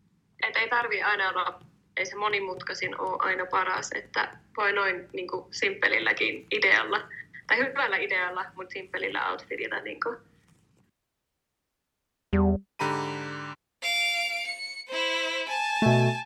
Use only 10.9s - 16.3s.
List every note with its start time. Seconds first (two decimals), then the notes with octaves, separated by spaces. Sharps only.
12.33 E2 G3
12.79 G#2 D3 G4 A#5 B5 D#7
13.82 F5 D7
14.46 C#7
14.87 E4 C5
15.48 G#5 A5
15.82 B2 A3